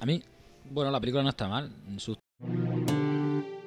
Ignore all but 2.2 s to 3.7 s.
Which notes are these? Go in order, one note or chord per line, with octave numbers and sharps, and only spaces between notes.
B2 D#3 F3
D3 G4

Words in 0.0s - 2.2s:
A mí, bueno, la película no está mal. En sus